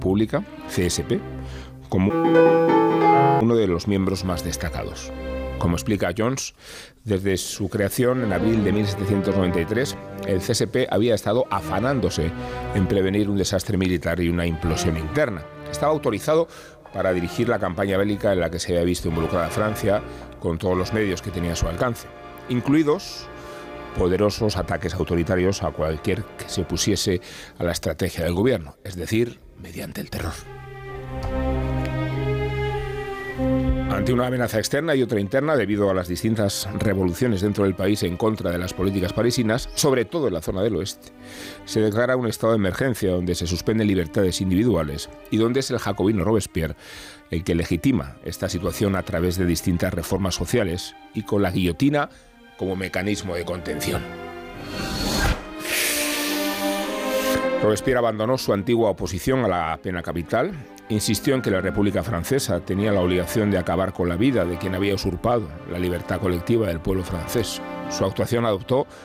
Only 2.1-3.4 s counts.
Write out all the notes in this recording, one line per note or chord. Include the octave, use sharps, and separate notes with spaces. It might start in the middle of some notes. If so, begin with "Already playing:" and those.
Already playing: E3
E3
B4
E3
E3 A4
E3
G#4
C#3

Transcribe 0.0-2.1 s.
Pública, CSP, como